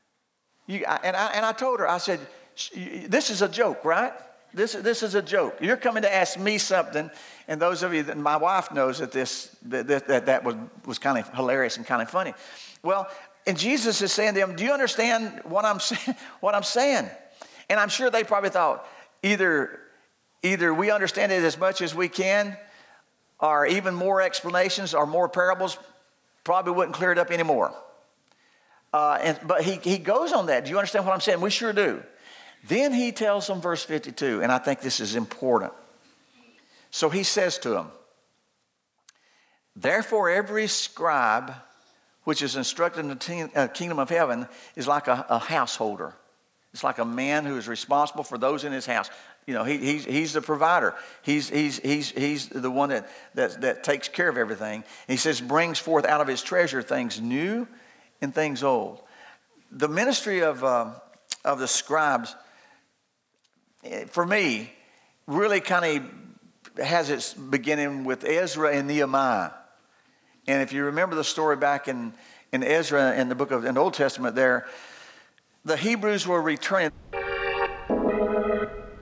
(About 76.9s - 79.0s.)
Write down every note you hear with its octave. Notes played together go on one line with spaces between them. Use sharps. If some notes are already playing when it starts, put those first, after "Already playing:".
G4 A#4 C#5 G5 A5 A#5
G#3 A3 B3 C#4 E4
G#3 A3 G#4 B4 D#5 E5